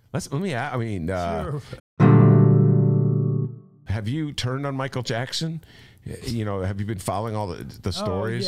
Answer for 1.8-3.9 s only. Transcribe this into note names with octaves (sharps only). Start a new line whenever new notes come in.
A#2 D3 F#3 G3 A3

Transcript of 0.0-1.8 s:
Let's, let me. I mean, uh, Sure.